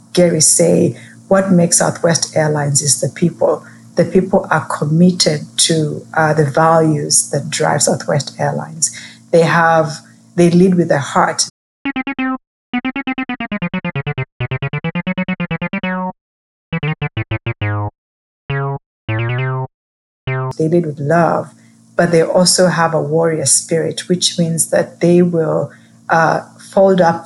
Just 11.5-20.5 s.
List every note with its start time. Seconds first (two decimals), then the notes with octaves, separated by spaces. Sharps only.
11.85 C#4
11.96 C4
12.07 C#4
12.19 C4
12.73 B3
12.85 C4
12.96 C#4
13.07 C4
13.18 C4
13.29 B3
13.40 A#3
13.52 G#3
13.62 F3
13.74 F#3
13.85 F3
13.95 C#3
14.07 D3
14.18 C3
14.40 B2
14.51 C3
14.62 C#3
14.73 D3
14.84 E3
14.95 F3
15.07 F#3
15.18 F#3
15.28 F#3
15.40 F3
15.51 E3
15.62 F3
15.73 G3
15.83 F#3
16.73 E3
16.83 D3
16.88 D#3
17.02 D3
17.17 A2
17.31 A2
17.46 A#2
17.61 G#2
18.50 C#3
19.09 A2
19.19 A#2
19.29 B2
19.38 C3
20.27 C3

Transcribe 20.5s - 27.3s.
they lead with love, but they also have a warrior spirit, which means that they will uh, fold up